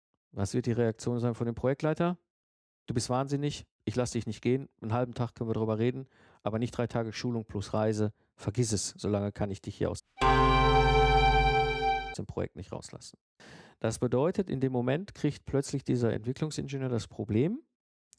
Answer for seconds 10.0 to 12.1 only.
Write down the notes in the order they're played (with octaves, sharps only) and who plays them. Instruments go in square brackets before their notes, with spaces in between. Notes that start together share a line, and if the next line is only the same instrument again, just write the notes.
[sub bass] G1 [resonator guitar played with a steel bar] C3 [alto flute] A4 [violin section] G5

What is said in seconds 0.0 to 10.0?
Was wird die Reaktion sein von dem Projektleiter? Du bist wahnsinnig, ich lasse dich nicht gehen, einen halben Tag können wir darüber reden, aber nicht drei Tage Schulung plus Reise, vergiss es, solange kann ich dich hier aus